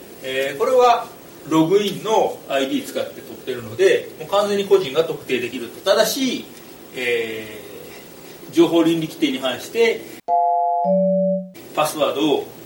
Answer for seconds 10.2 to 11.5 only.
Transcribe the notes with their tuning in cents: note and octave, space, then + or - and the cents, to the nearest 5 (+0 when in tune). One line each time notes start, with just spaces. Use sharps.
B4 +35 F5 +0 G#5 +40
F#3 -30 D5 -30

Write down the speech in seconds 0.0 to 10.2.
えー、これは ログインの ID 使って取ってるのでもう完全に個人が特定できると。ただし、えー、情報倫理規定に反して